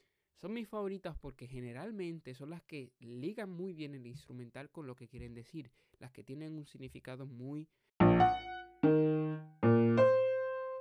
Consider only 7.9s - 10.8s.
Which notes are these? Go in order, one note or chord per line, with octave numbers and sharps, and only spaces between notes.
A#1
F#5
D#3
A#2
C5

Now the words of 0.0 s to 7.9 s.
Son mis favoritas porque generalmente son las que ligan muy bien el instrumental con lo que quieren decir, las que tienen un significado muy